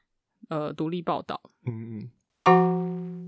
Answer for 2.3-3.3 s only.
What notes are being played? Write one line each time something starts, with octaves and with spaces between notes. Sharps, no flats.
F3 F#4 F#5 A#5 D6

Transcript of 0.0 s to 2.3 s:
呃独立报道，嗯嗯，